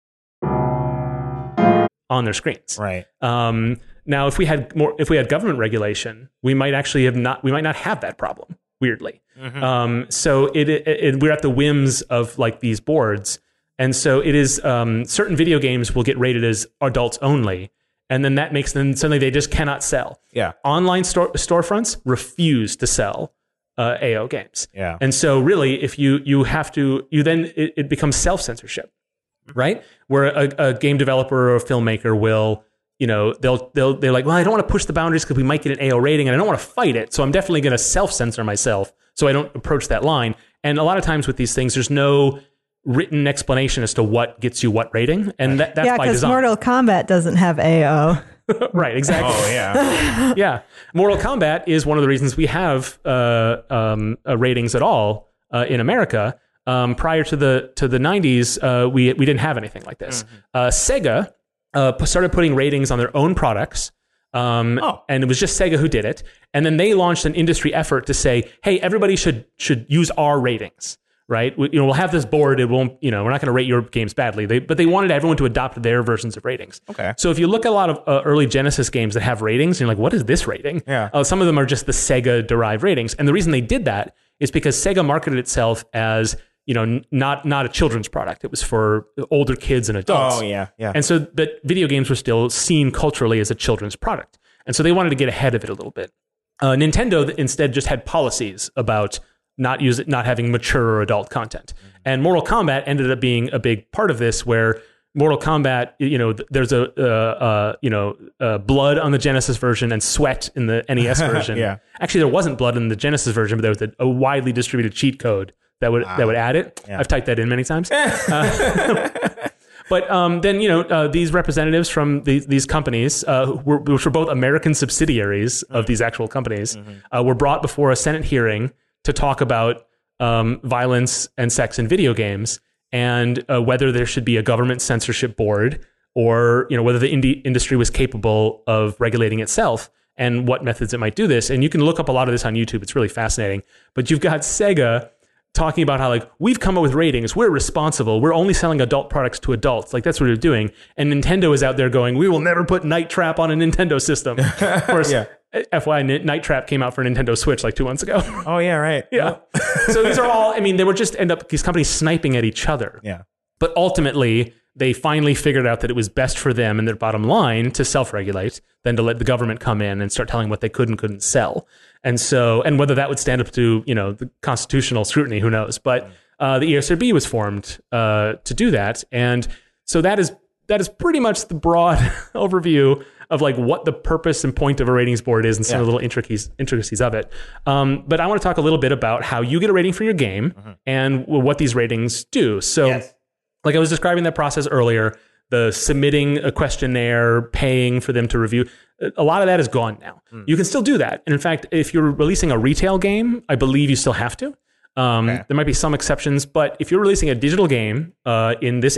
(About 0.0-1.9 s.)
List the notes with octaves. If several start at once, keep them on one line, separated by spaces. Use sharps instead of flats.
C#2 B2 F#3
A2 F3 G#3 F4